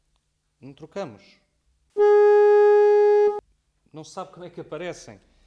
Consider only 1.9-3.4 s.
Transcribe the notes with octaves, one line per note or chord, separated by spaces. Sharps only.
G#4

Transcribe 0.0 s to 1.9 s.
não trocamos.